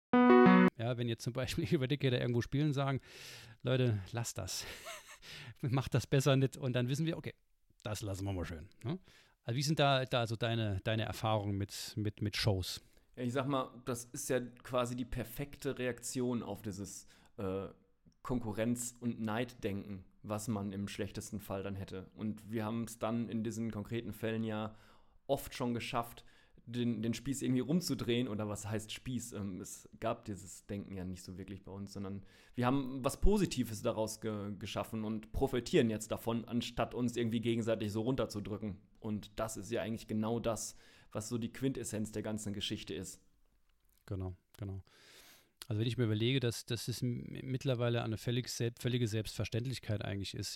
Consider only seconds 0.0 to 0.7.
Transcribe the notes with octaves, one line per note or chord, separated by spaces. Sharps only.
B3
F#4
F#3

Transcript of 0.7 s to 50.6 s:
Ja, wenn jetzt zum Beispiel Eradicator irgendwo spielen, sagen, Leute, lasst das. Macht das besser nicht. Und dann wissen wir, okay, das lassen wir mal schön. Ne? Also wie sind da, da also deine, deine Erfahrungen mit, mit, mit Shows? Ja, ich sag mal, das ist ja quasi die perfekte Reaktion auf dieses äh, Konkurrenz- und Neiddenken, was man im schlechtesten Fall dann hätte. Und wir haben es dann in diesen konkreten Fällen ja oft schon geschafft, den, den Spieß irgendwie rumzudrehen. Oder was heißt Spieß? Ähm, es gab dieses Denken ja nicht so wirklich bei uns, sondern wir haben was Positives daraus ge geschaffen und profitieren jetzt davon, anstatt uns irgendwie gegenseitig so runterzudrücken. Und das ist ja eigentlich genau das, was so die Quintessenz der ganzen Geschichte ist. Genau, genau. Also wenn ich mir überlege, dass, dass es mittlerweile eine völlig völlige Selbstverständlichkeit eigentlich ist,